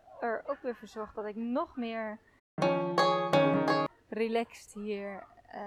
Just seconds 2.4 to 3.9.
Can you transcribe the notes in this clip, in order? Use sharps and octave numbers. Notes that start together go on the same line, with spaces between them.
D#3
F3 C#4
G#4 C#5
D#3 C#4
C#3
D#3
G#4 C#5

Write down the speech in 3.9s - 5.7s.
relaxed hier